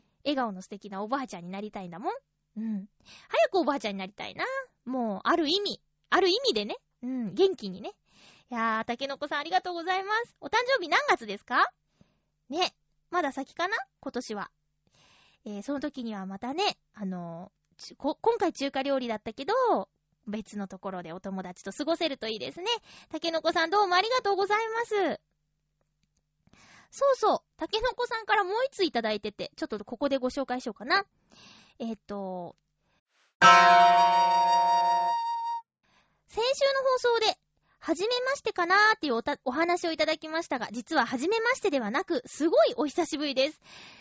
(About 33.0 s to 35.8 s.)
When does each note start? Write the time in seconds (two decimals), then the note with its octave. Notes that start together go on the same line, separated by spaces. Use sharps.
33.42 F3 F#3 A#5 C6 E6 G6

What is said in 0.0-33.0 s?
笑顔の素敵なおばあちゃんになりたいんだもん。うん。早くおばあちゃんになりたいな。もう、ある意味、ある意味でね。うん、元気にね。いやー、竹の子さんありがとうございます。お誕生日何月ですか？ね。まだ先かな？今年は。えー、その時にはまたね、あのー、今回中華料理だったけど、別のところでお友達と過ごせるといいですね。竹の子さんどうもありがとうございます。そうそう、竹の子さんからもう一ついただいてて、ちょっとここでご紹介しようかな。えっ、と、